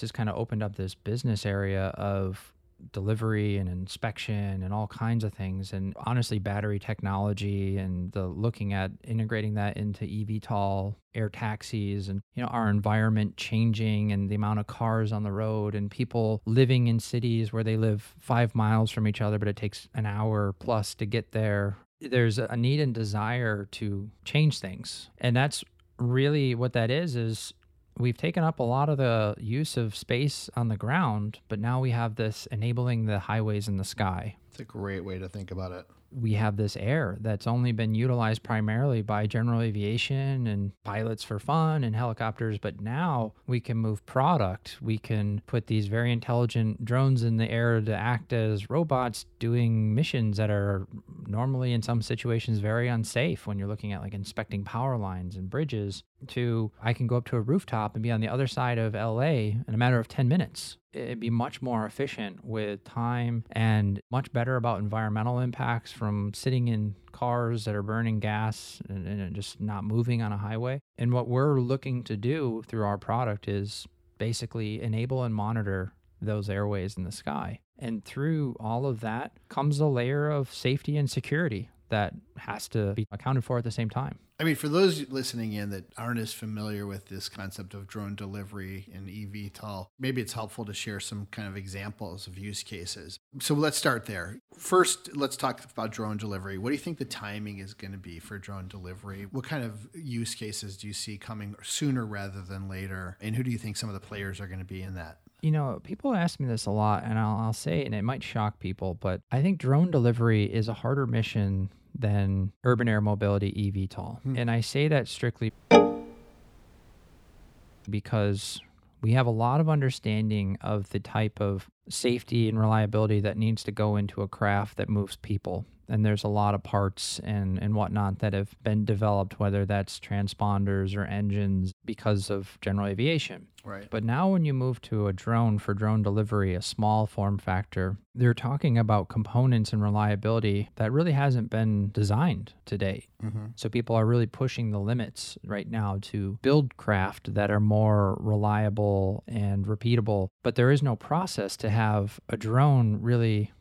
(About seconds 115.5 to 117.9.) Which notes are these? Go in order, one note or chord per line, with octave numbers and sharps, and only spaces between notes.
A#3 D4 G#4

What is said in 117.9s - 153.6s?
because we have a lot of understanding of the type of safety and reliability that needs to go into a craft that moves people and there's a lot of parts and, and whatnot that have been developed, whether that's transponders or engines, because of general aviation. Right. But now, when you move to a drone for drone delivery, a small form factor, they're talking about components and reliability that really hasn't been designed to date. Mm-hmm. So people are really pushing the limits right now to build craft that are more reliable and repeatable. But there is no process to have a drone really